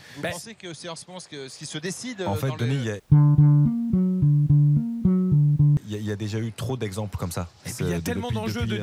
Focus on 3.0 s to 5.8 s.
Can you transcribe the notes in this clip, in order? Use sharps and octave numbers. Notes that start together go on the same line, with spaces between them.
D3
D3
A#3
F#3
D3
D3
A#3
F#3
D3
D3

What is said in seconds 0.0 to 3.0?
vous ben, pensez que c'est en ce moment ce, qui se décide En fait, Denis,